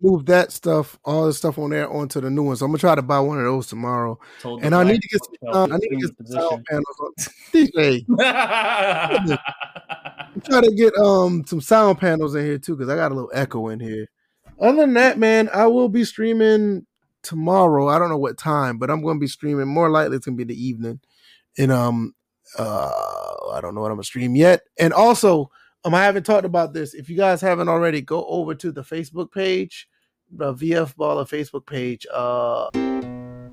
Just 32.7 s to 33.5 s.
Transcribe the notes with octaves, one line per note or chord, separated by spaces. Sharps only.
C4 E4 G4 A#4 C5 C#5
B2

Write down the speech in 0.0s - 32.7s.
move that stuff, all the stuff on there, onto the new one. So I'm gonna try to buy one of those tomorrow. Told And I need to get some. sound- I need to get some sound panels on. DJ, I'm trying to get um some sound panels in here too because I got a little echo in here. Other than that, man, I will be streaming tomorrow. I don't know what time, but I'm going to be streaming. More likely, it's to be the evening. And um, uh, I don't know what I'm gonna stream yet. And also, um, I haven't talked about this. If you guys haven't already, go over to the Facebook page, the VF Baller Facebook page. Uh,